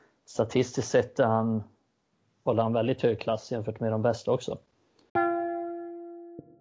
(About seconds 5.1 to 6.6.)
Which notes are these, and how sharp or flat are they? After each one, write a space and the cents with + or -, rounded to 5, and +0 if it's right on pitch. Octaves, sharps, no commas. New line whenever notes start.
F4 -35 G5 +0